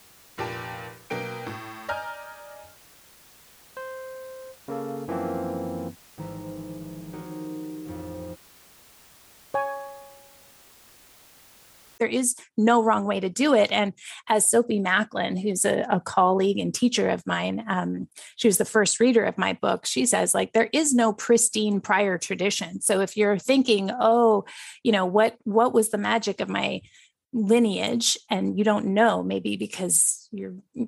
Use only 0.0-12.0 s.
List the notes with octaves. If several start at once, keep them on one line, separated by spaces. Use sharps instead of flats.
F1 A#2 G4 A5
B2 F#3 A#3 G5 D7
A2
D5 D#5 G#5 A#5 F6 G6
C5
C#3 A#3 A4
F#2 E3 F3 A#3 C4
G#1 E3 F3 E4 A#5
C4 D#4 F#4 G4 A#4 C#5
A1 F2
C#5 G#5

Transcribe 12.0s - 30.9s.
There is no wrong way to do it. And as Sophie Macklin, who's a, a colleague and teacher of mine, um, she was the first reader of my book. She says, like, there is no pristine prior tradition. So if you're thinking, oh, you know, what what was the magic of my lineage and you don't know maybe because you're